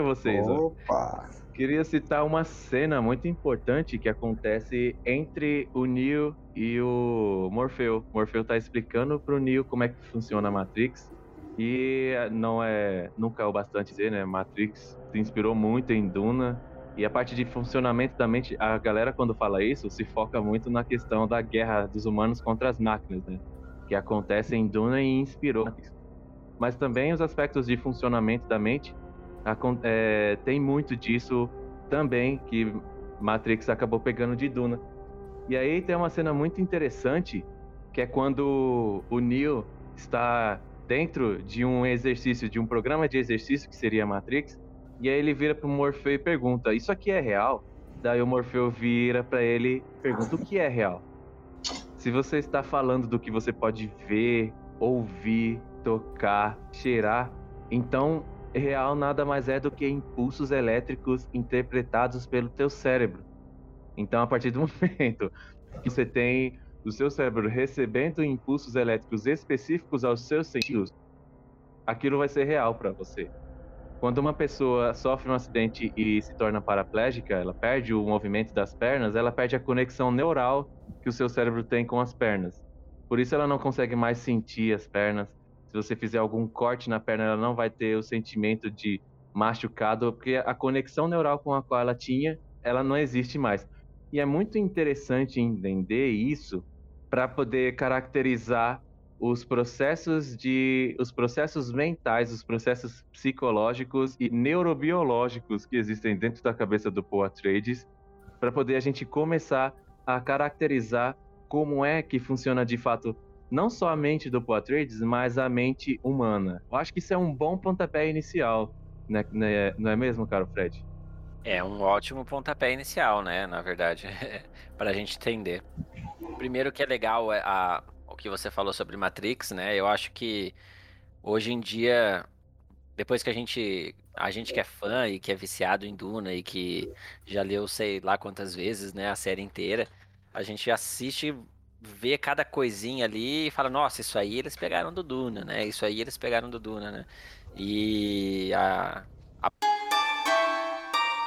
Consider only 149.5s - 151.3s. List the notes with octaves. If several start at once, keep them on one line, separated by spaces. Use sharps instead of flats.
G#4
A5 D6
E4 E5 G5 C#6
A#5 D6